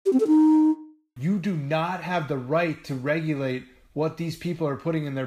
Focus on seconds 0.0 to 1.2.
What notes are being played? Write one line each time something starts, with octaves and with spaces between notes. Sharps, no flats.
G4
C4
A4
D#4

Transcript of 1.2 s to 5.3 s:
You do not have the right to regulate what these people are putting in their